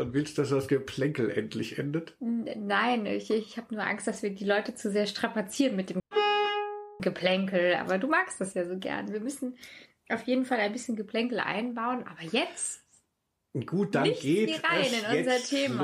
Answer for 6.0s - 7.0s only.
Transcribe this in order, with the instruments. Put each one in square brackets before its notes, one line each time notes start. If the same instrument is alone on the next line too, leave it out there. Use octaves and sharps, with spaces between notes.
[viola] G#4